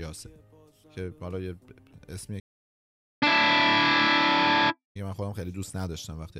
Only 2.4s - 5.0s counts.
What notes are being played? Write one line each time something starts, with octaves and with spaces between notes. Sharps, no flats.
D4 E4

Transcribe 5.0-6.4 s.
که من خودم خیلی دوست نداشتم وقتی